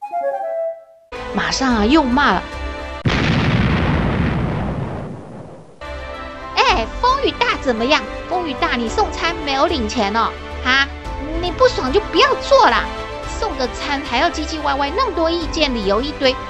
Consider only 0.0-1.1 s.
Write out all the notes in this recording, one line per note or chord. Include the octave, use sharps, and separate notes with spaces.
G#5
F5
C#5
G5
E5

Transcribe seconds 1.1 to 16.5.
马上啊又骂了，哎，风雨大怎么样？风雨大你送餐没有领钱哦，哈，你不爽就不要做啦，送个餐还要唧唧歪歪，那么多意见理由一堆，